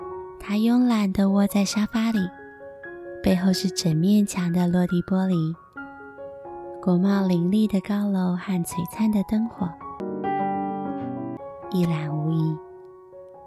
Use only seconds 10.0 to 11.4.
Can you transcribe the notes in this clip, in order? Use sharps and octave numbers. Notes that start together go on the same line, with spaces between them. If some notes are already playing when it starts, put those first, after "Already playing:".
Already playing: G3 A#3 D#4 F#4
D3
D3 G4
G3
D3
D3
C#4
B2
E4